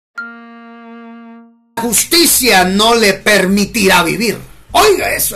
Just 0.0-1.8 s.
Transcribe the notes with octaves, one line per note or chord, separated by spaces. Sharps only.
A#3 F6